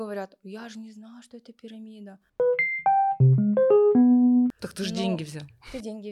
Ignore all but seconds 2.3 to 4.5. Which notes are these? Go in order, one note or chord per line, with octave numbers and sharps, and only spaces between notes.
B4
C7
G5
C3
G#3
C5
G#4
B3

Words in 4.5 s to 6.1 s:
Так ты же деньги взял. Ты деньги